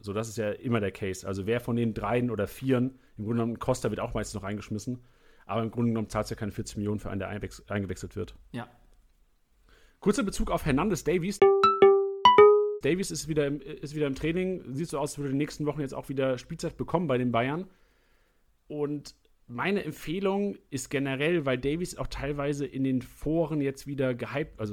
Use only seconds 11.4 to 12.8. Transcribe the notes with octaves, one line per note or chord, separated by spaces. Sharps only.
G4
E6
G4
B5
G#4